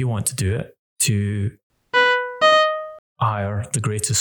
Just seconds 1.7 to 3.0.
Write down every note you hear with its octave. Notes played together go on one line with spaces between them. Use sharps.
B4
D#5